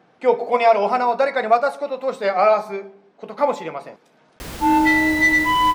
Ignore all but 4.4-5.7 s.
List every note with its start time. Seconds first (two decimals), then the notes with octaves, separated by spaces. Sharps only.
4.61 D#4 A5
4.85 B6
5.44 B5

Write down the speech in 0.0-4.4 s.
今日ここにあるお花を誰かに渡すことを通して表すことかもしれません。